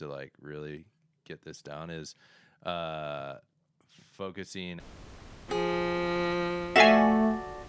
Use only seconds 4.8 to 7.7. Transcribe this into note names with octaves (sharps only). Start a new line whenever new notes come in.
F3 G#4
A3 F#4 A4 D5 E5 F5 G#5